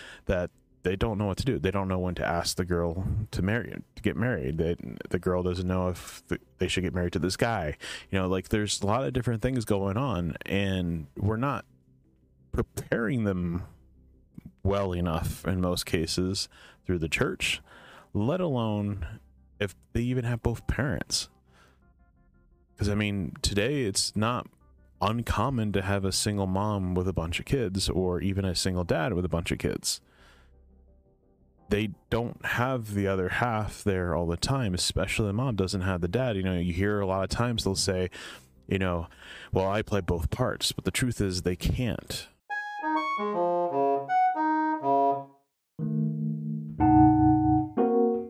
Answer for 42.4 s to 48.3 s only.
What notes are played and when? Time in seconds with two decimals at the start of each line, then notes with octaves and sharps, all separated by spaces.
42.50 G#5
42.83 D#4
42.96 C#6
43.18 G#3
43.33 F3
43.71 C#3
44.09 F#5
44.35 D#4
44.82 C#3
45.79 D#3 A3
46.78 D2 G#2 C3 D#4 F#5 A5
47.77 A#3 C4 F#4 A#4